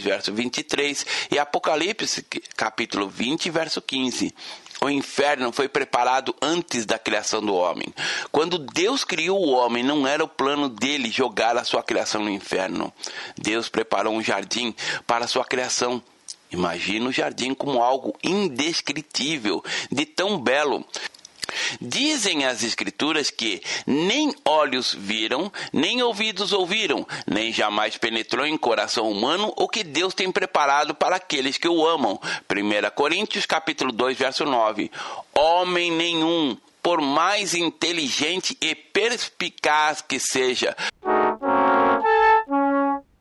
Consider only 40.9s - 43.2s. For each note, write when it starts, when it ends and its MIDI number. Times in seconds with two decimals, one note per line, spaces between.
41.05 41.29 57
41.05 41.29 62
41.05 41.29 63
41.05 41.29 66
41.05 41.29 68
41.05 41.29 70
41.44 41.96 57
41.44 41.96 58
41.44 41.96 60
41.44 41.96 61
41.44 41.96 66
41.44 41.96 70
42.02 42.35 69
42.02 42.35 80
42.02 42.35 81
42.50 42.93 61